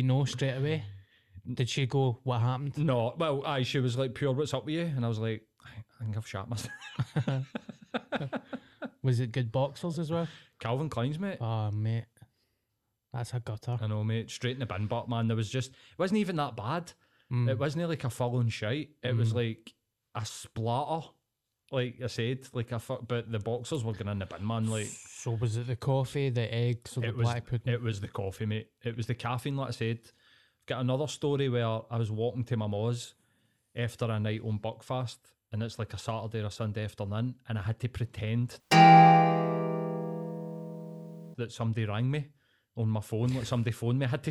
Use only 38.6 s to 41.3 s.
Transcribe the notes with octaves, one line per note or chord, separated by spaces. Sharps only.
E3 G#3 A#3 G4 A#4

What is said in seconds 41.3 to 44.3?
that somebody rang me on my phone, like somebody phoned me. I had to